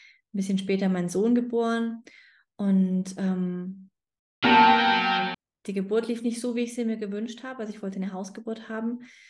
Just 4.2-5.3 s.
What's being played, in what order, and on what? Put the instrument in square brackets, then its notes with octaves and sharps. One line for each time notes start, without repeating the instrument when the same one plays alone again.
[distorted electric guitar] F#3 [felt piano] A#3 B3 [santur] F5 A5 A#5 [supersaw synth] G5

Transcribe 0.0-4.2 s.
ein bisschen später meinen Sohn geboren und ähm,